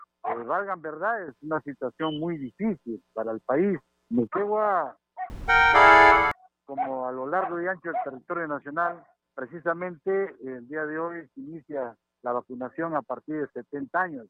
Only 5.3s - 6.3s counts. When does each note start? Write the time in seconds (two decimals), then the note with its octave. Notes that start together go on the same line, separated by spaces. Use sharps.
5.49 A#4 F#5 G5
5.74 E4 G#4 A4 D5 F5 F#5